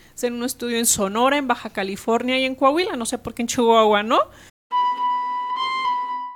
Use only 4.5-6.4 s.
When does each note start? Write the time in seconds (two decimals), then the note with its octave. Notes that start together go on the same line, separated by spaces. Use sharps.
4.71 B5
4.99 B5
5.56 C6
5.85 B5